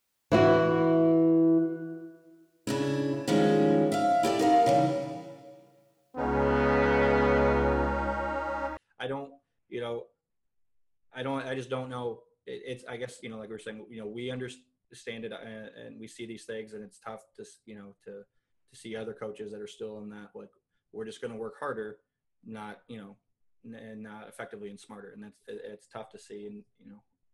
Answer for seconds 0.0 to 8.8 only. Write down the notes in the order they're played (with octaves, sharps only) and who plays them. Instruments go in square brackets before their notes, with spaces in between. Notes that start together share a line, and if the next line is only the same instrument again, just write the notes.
[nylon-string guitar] E3 E4 F#4
[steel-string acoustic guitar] C#3 D4 E4
D#3 F3 G3 G#3 C#4 E4
E5 F5
E4 G4 A4 D5
D#4 A#4 F5
C#3 E3 G3
[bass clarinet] C#2 [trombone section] C#3 B3 [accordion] C#4 D#4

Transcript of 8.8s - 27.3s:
I don't, you know, I don't, I just don't know. It, it's, I guess, you know, like we are saying, you know, we understand it uh, and we see these things and it's tough to you know to to see other coaches that are still in that like we're just going to work harder not you know and not effectively and smarter and that's it's tough to see and you know